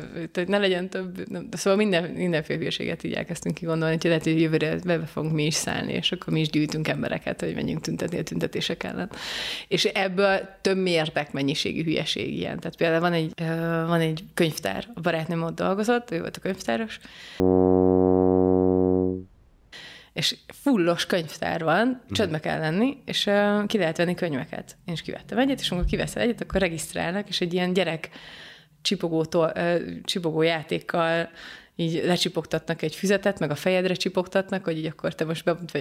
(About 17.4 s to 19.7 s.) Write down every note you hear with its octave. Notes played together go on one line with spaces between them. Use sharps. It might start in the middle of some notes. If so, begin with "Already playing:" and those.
Already playing: F#2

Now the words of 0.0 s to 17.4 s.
tehát ne legyen több, nem, szóval minden, mindenféle hülyeséget így elkezdtünk kigondolni, hogy lehet, hogy jövőre be fogunk mi is szállni, és akkor mi is gyűjtünk embereket, hogy menjünk tüntetni a tüntetések ellen. És ebből több mértek mennyiségű hülyeség ilyen. Tehát például van egy, van egy könyvtár, a barátnőm ott dolgozott, ő volt a könyvtáros,